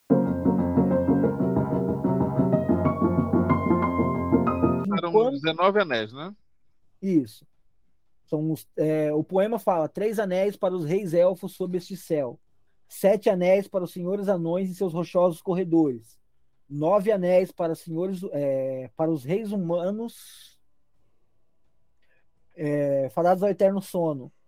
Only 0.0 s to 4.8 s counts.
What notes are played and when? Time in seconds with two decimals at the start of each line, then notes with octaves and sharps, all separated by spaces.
0.10 C#3 F#3 A#3 C5
0.26 F2
0.42 C#3 F#3 A#3
0.58 F2
0.75 C#3 F#3 A#3
0.90 F2 C5
1.07 C#3 F#3 A#3
1.23 C#2 A#4
1.40 C3 F#3
1.56 C#2
1.72 C3 F#3
1.88 C#2
2.04 C3 F#3
2.20 C#2
2.36 C3 F#3
2.52 F#1 D#5
2.69 F#2 F3
2.85 F#1 C#6
3.01 F#2 F3
3.17 F#1
3.33 F#2 F3
3.50 F#1 C6
3.66 F#2 F3
3.82 F2 C6
3.98 C3 F3 A#3
4.14 F2
4.30 C3 F3 A#3
4.47 F2 D#6
4.62 C3 F3 A#3